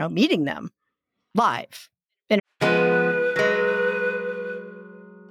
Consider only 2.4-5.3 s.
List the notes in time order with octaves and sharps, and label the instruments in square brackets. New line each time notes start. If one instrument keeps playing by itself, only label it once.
[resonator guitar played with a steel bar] F3 G#3 B3 [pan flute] B4
[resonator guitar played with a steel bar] F#3 G#3